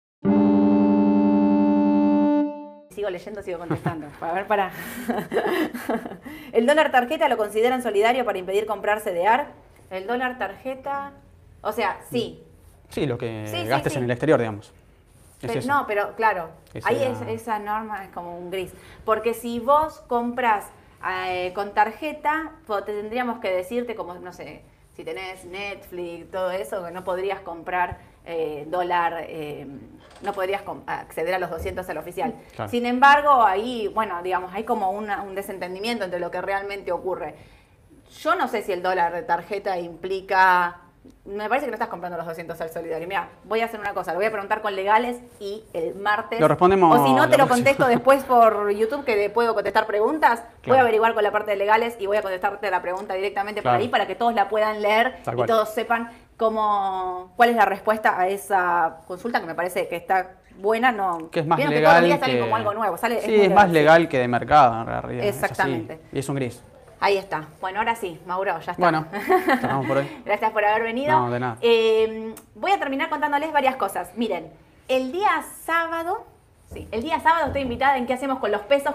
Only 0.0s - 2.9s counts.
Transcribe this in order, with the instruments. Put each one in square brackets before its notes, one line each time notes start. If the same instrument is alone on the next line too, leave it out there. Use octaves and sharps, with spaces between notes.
[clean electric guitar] G3 G#3 G#4 [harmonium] D4